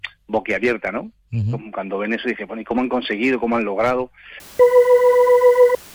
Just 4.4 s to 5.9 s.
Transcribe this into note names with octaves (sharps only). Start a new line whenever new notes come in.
B4